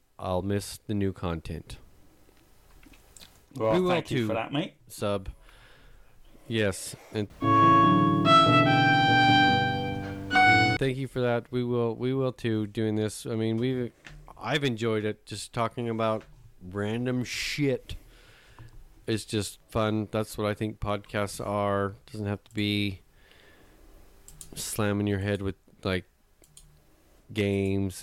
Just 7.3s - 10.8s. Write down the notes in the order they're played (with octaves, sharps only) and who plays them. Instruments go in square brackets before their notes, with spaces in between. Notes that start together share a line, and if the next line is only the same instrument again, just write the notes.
[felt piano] A2 C#3 [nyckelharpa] C#5
[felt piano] C#3 E3
D3 F#3
[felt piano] C#3 E3 [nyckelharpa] E5
[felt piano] B2 D3
[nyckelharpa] G5
[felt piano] B2 D3
G2 B2
G2
[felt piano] G2 [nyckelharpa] F#5
[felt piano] F#2 A2
B2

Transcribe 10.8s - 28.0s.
thank you for that. We will we will too doing this. I mean, we I've enjoyed it just talking about random shit. It's just fun. That's what I think podcasts are. Doesn't have to be slamming your head with like games